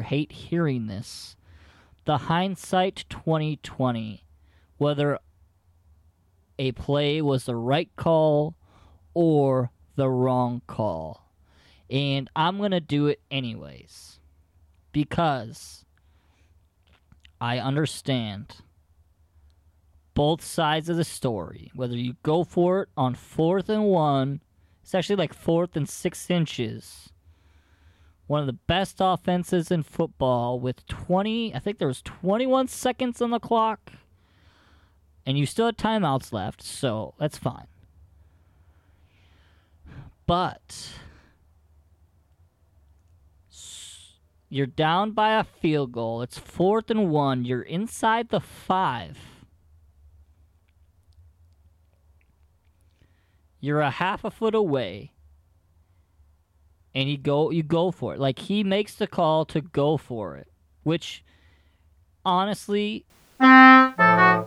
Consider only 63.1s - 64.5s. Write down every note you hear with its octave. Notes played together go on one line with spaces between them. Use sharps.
C4
A2 F3 A4
F#4